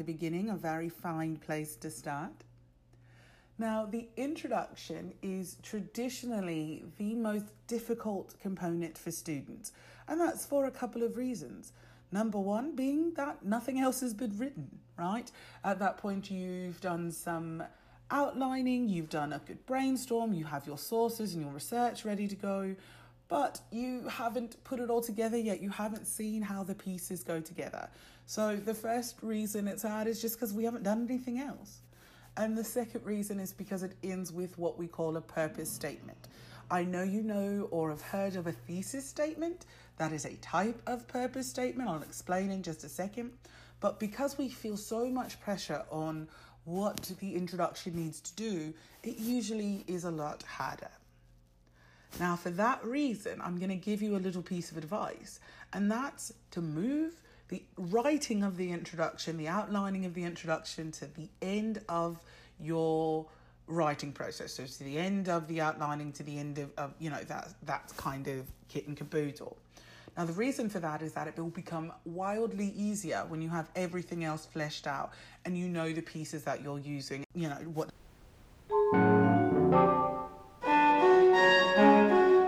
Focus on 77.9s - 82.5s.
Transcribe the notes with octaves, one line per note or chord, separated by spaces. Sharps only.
G#4 A5 C6
F#2 A2 F#5
D4 F5
F#4
F2 D3
C4 G4 D5 A5 D6
D4 B4
F#4
C#5 A#5
G#3 C#4
F#4